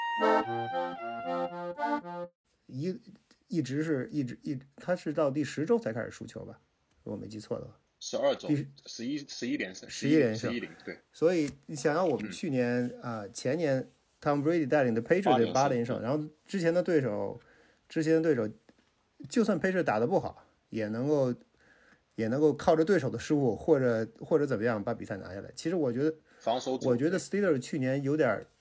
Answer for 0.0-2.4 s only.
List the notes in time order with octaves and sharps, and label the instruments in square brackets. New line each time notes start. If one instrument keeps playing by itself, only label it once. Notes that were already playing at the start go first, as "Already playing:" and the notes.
Already playing: [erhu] A#5
[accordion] A3 C4 D#4 A4
[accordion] A#2 [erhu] G5
[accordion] F3 C4
[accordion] A#2 [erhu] F5
[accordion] F3 C4
F3
A#3 D4
F3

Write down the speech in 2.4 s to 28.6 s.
一一直是一直一，他是到第十周才开始输球吧，如果没记错的话。十二周第十，一十一连胜，十一连胜十一零，对，所以你想想，我们去年啊、前年 Tom Brady 带领的 Patriots 八八连胜连胜，然后之前的对手，之前的对手，就算 Patriots 打得不好，也能够 也能够靠着对手的失误或者或者怎么样把比赛拿下来。其实我觉得，防守我觉得 Steelers 去年有点儿